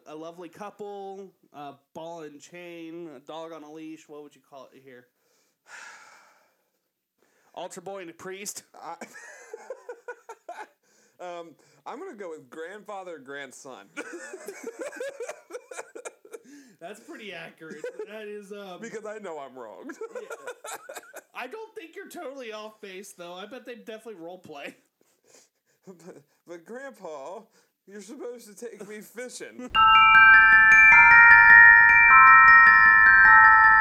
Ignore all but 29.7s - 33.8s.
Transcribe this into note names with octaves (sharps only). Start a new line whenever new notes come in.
A5 E6 G6 F7
D7
G6
A6
A6
D7
A#5 F6 C7
A#6
A6
A#6
D7
C6 E6 G6
A#6
A#6
A6
A6
G6
A5 E6 G6 A#6
A6
A6